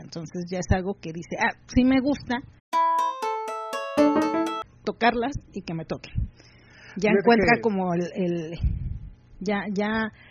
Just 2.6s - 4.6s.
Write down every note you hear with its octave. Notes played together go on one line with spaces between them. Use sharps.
E4
C5
A4
E5
C#5
D4 A4
D#4
A4
E4
E5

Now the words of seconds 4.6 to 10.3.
tocarlas y que me toquen. Ya Fíjate encuentra que- como el, el- ya ya